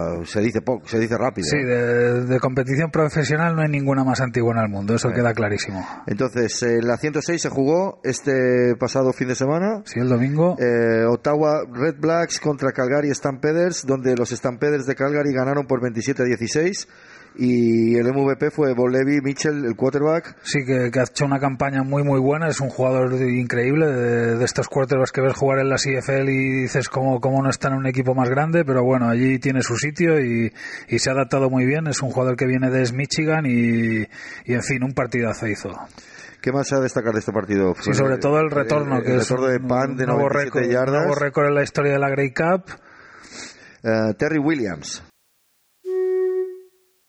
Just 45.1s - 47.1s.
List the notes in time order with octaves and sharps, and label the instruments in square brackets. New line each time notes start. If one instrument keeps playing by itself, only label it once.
[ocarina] F#4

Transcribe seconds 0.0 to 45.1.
se dice poco, se dice rápido. Sí, de, de competición profesional no hay ninguna más antigua en el mundo, eso Sí. queda clarísimo. Entonces, eh, la 106 se jugó este pasado fin de semana. Sí, el domingo. Eh, Ottawa Red Blacks contra Calgary Stampeders, donde los Stampeders de Calgary ganaron por 27 a 16 y el MVP fue Bolevi Mitchell, el quarterback. Sí, que, que ha hecho una campaña muy muy buena, es un jugador increíble de, de estos quarterbacks que ves jugar en la CFL y dices cómo, cómo no está en un equipo más grande, pero bueno, allí tiene su sitio y, y se ha adaptado muy bien, es un jugador que viene de Michigan y, y en fin, un partidazo hizo. ¿Qué más a destacar de este partido? Sí, sobre todo el retorno, el, que el es retorno de Pan de nuevo 97 récord, yardas. nuevo récord en la historia de la Grey Cup. Eh, Terry Williams.